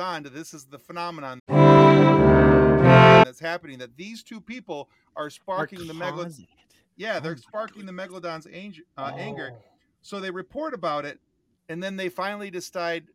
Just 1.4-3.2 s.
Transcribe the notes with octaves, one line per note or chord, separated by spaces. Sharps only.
D3 G3 C4 E4
D2 C3 D#3
C3 F3 A3